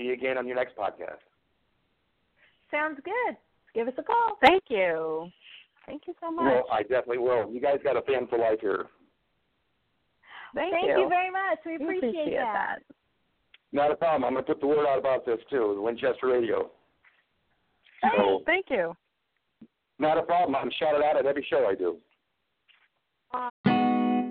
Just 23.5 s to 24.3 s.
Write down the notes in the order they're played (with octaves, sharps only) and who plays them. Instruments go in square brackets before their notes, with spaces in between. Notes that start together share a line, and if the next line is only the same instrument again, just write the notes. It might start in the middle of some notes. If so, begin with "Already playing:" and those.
[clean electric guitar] G#3 B3 D#4 F#4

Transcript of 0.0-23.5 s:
you again on your next podcast. Sounds good. Give us a call. Thank you. Thank you so much. Well, I definitely will. You guys got a fan for life here. Thank, Thank you. very much. We We appreciate, appreciate that. Not a problem. I'm going to put the word out about this too, the Winchester Radio. Hey, So, thank you. Not a problem. I'm shouted out at every show I do. Aw,